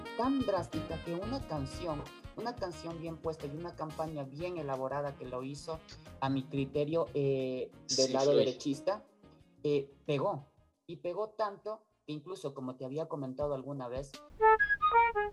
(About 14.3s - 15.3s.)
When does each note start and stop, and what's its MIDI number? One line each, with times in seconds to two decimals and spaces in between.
14.41 14.54 69
14.60 14.73 92
14.80 14.93 87
14.93 15.08 70
15.15 15.25 68